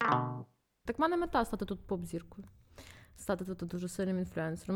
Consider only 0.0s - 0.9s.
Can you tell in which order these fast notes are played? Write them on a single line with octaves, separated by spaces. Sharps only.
A#3 A3 D3 B2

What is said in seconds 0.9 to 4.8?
Так в мене мета стати тут поп-зіркою стати тут дуже сильним інфлюенсером.